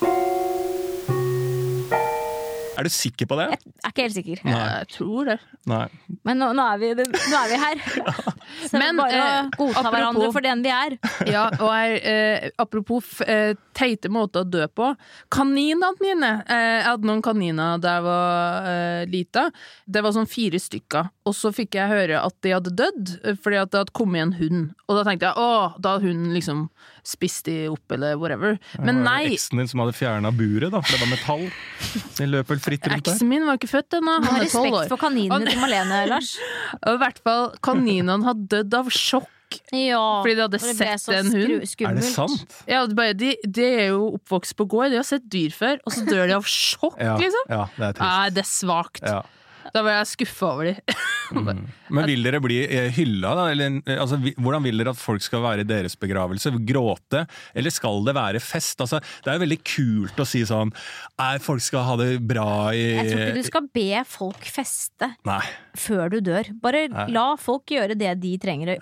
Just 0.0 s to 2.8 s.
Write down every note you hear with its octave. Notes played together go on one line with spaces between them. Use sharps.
F4 F#4 C#5 F5 F#5
C3 F#4
A#4 D#5 E5 G5 A5